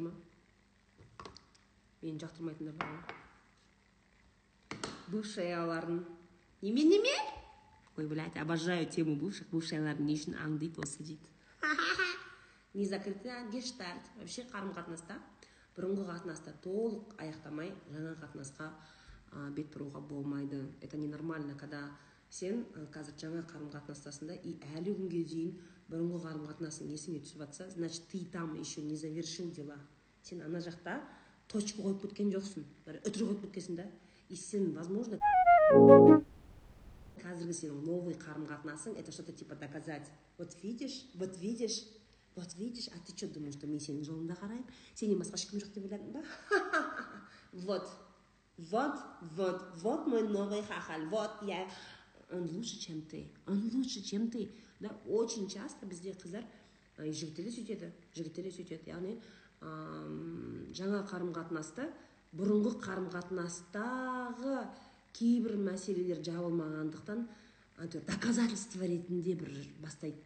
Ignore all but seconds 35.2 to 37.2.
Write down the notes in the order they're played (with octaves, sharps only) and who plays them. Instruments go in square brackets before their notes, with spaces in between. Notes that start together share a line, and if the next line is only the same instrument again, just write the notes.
[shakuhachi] G#5
F#5
F5
D#5
[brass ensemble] A#2 F3 A#3 C#4 G#4 [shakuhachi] C#5
[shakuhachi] C#5
D#4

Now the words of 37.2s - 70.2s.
қазіргі сенің новый қарым қатынасың это что то типа доказать. Вот видишь вот видишь вот видишь. А ты что думаешь что мен сенің жолыңда қараймын сенен басқа ешкім жоқ деп ойладың ба? Вот. Вот вот вот мой новый хахаль. Вот я. Он лучше чем ты. Он лучше чем ты. Да очень часто бізде қыздар и жігіттер де сөйтеді жігіттер де сөйтеді. Яғни ыыы жаңа қарым қатынасты бұрынғы қарым қатынастағы кейбір мәселелер жабылмағандықтан әйтеуір доказательство ретінде бір бастайды